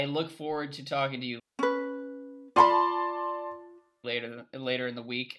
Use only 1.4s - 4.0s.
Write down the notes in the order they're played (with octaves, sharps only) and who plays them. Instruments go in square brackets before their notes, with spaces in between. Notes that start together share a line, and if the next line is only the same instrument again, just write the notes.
[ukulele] C#4 B4
[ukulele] F4 F#5 B5 [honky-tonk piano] D5 A5 C6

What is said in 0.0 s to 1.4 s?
look forward to talking to you